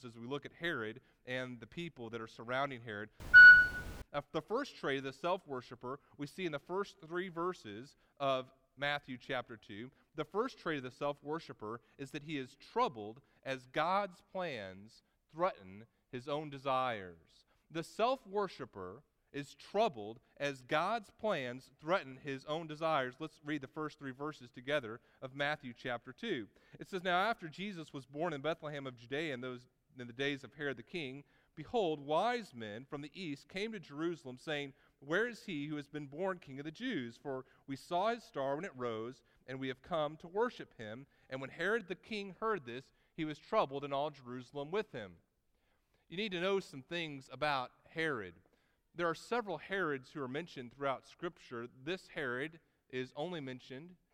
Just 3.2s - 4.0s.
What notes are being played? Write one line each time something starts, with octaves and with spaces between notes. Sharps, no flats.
F#6